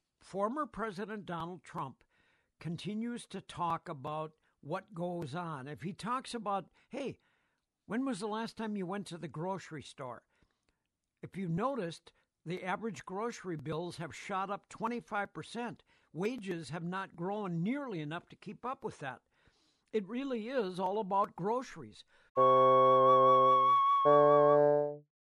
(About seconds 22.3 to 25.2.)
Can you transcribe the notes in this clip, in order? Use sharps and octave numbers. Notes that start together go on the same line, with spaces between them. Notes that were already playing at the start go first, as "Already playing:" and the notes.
C3 C#6
D3